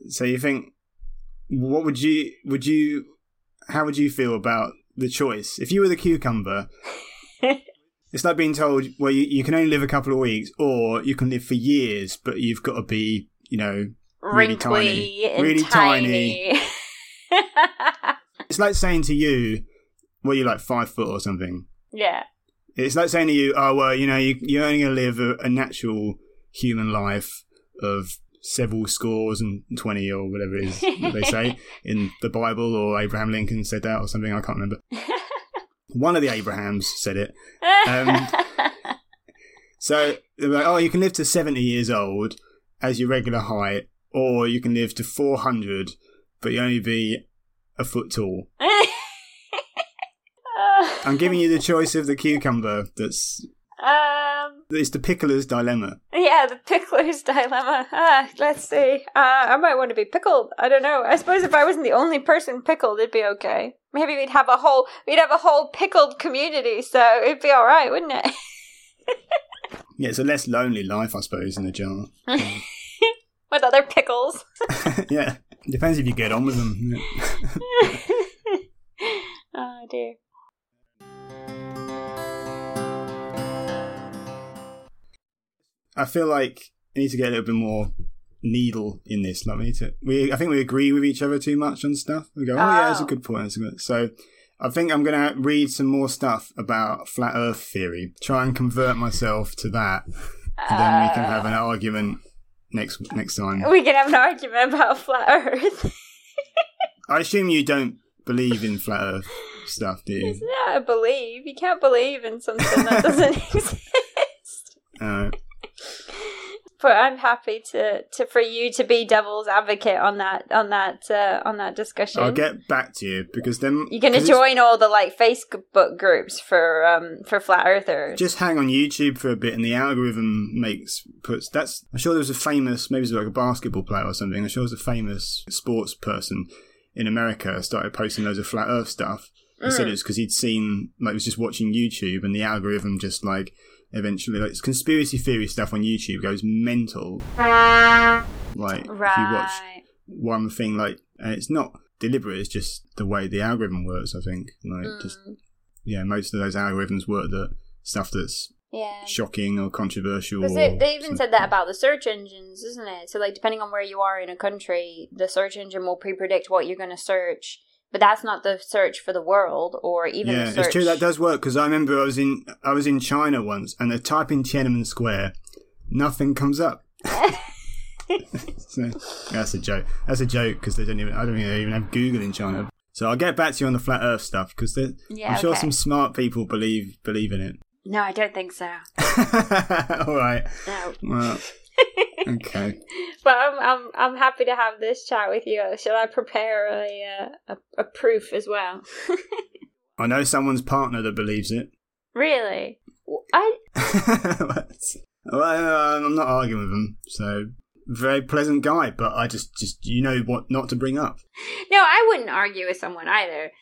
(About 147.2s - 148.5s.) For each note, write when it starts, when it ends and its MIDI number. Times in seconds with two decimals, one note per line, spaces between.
147.38 148.15 58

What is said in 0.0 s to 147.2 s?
So you think, what would you would you how would you feel about the choice if you were the cucumber? it's like being told, well, you, you can only live a couple of weeks, or you can live for years, but you've got to be, you know, Really Wrinkly tiny. Really tiny. it's like saying to you, well, you're like five foot or something. yeah. It's like saying to you, oh well, you know, you, you're only going to live a, a natural human life of several scores and twenty or whatever it is they say in the Bible, or Abraham Lincoln said that or something. I can't remember. One of the Abrahams said it. Um, So they're like, oh, you can live to seventy years old as your regular height, or you can live to four hundred, but you only be a foot tall. I'm giving you the choice of the cucumber. That's um. It's the pickler's dilemma. Yeah, the pickler's dilemma. Ah, let's see. Uh, I might want to be pickled. I don't know. I suppose if I wasn't the only person pickled, it'd be okay. Maybe we'd have a whole we'd have a whole pickled community, so it'd be all right, wouldn't it? Yeah, it's a less lonely life, I suppose, in the jar. With other pickles. yeah, depends if you get on with them. oh dear. I feel like I need to get a little bit more needle in this. Like we need to. We I think we agree with each other too much on stuff. We go, oh, yeah, that's a Oh. good point. That's a good. So I think I'm gonna read some more stuff about flat Earth theory. Try and convert myself to that, and then we can have an argument next next time. We can have an argument about flat Earth. I assume you don't believe in flat Earth stuff, do you? yeah, I believe you can't believe in something that doesn't exist. Uh, But I'm happy to, to for you to be devil's advocate on that on that uh, on that discussion. I'll get back to you because then You're 'cause it's- join all the like Facebook groups for um for flat earthers. Just hang on YouTube for a bit, and the algorithm makes puts. That's. I'm sure there was a famous, maybe it was like a basketball player or something. I'm sure it was a famous sports person in America started posting loads of flat Earth stuff. He said it was because he'd seen, like, he was just watching YouTube, and the algorithm just like eventually, like, it's conspiracy theory stuff on YouTube goes mental.